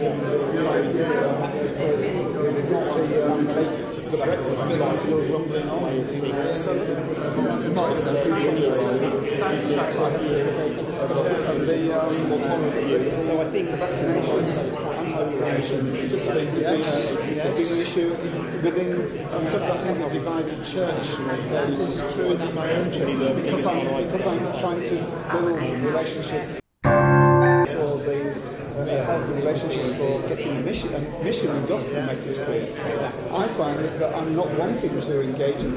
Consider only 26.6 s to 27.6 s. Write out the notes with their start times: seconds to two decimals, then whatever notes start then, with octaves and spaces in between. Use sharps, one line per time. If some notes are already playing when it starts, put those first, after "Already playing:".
26.85 G#2 C#3 D4 F4 G4 C5 C#5
27.42 F#5 G5 A5